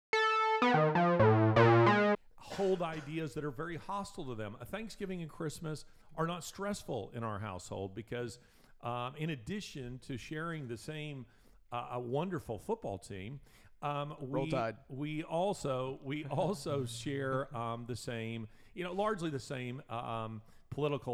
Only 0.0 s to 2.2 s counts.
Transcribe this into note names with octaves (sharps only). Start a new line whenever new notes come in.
A4
B3
D#3
F3
A2
A#2
G#3